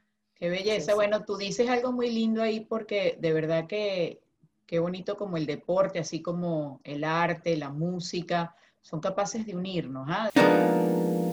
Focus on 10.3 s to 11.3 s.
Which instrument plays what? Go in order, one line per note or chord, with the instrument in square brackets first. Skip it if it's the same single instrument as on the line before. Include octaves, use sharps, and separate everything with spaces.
[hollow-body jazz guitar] F3 G#3 A#3 B3 D4 D#4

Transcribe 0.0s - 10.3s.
Qué belleza. Bueno, tú dices algo muy lindo ahí porque de verdad que qué bonito como el deporte, así como el arte, la música, son capaces de unirnos, ¿ah?